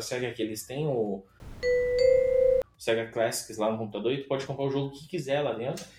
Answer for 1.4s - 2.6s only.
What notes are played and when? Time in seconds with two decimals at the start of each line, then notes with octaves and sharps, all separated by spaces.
1.63 B4
1.99 C5